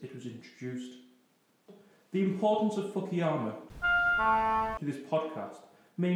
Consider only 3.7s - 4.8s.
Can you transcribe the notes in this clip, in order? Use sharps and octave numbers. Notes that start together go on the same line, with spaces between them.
F5
A3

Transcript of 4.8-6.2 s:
to this podcast may